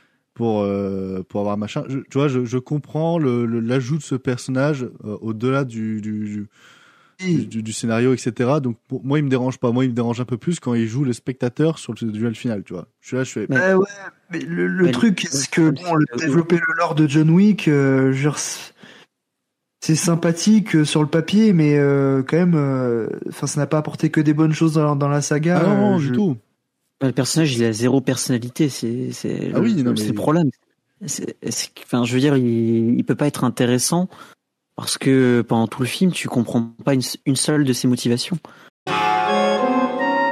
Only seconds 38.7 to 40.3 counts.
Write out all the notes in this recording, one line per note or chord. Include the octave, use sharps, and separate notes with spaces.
G#2 F3 F#4
G#3 C#5 G#6
B3 C4 C5
C#4 A#5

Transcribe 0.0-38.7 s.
pour euh, pour avoir machin. Je, tu vois, je, je comprends le le- l'ajout de ce personnage euh, au-delà du du, du, du du scénario, etc. Donc pour moi, il me dérange pas. Moi, il me dérange un peu plus quand il joue le spectateur sur le duel final. Tu vois, je suis là, je fais. Mais- Ouais, ouais, mais le, le Mais truc, c'est que bon, le, développer le lore de John Wick, euh, genre, c'est- sympathique euh, sur le papier, mais euh, quand même, euh, enfin, ça n'a pas apporté que des bonnes choses dans, la- dans la saga. Ah non, non, du tout. Le personnage, il a zéro personnalité. C'est, c'est, Ah oui, le- non, c'est mais- le problème. C'est, enfin, je veux dire, il, il peut pas être intéressant parce que pendant tout le film, tu comprends pas une, une seule de ses motivations.